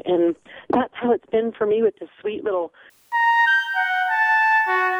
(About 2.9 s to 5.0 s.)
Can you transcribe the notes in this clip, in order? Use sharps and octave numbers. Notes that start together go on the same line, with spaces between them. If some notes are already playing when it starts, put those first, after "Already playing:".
A#5
G6
F#5
A5
F#4